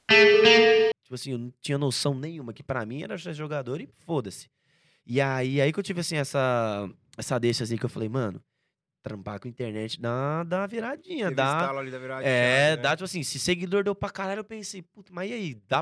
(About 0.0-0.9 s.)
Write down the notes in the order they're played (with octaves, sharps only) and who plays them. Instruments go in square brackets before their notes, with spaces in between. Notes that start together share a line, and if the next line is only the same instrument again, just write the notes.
[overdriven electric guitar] A3 [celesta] G#4
[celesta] A4
[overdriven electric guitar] A#3
[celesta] A4